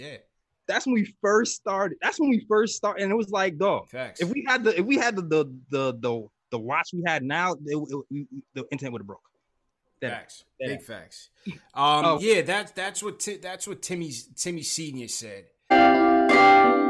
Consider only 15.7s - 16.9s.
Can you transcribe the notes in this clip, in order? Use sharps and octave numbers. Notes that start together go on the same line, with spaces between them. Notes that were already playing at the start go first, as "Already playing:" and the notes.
Already playing: C4 E4 G4 D5 F5
C4 E4
B3 D4 G4 D5 F5
B3 D4